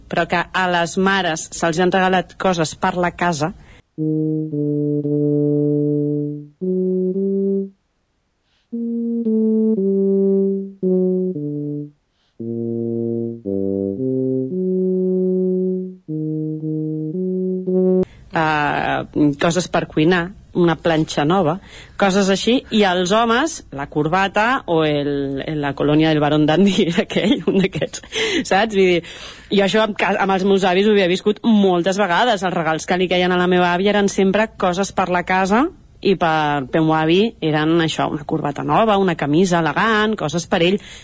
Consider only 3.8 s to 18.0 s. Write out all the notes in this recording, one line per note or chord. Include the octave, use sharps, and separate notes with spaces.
D#3
D3
D3
F#3
G3
A#3
A3
G3
F#3
D3
A#2
G2
C3
F#3
D#3
D#3
F#3
F#3